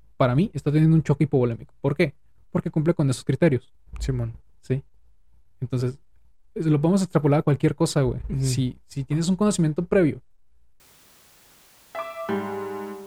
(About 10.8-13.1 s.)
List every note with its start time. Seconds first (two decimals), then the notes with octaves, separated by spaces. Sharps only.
11.95 E5 D6
12.29 G#2 G3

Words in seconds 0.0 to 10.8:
Para mí está teniendo un choque hipovolémico. ¿Por qué? Porque cumple con esos criterios, Simón. ¿sí? Entonces, es- lo podemos extrapolar a cualquier cosa, güey. Si, si tienes un conocimiento previo